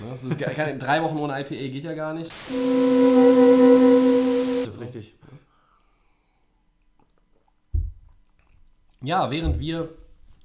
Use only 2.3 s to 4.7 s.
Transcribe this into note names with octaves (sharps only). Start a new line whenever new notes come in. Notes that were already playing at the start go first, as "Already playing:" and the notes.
C4 B4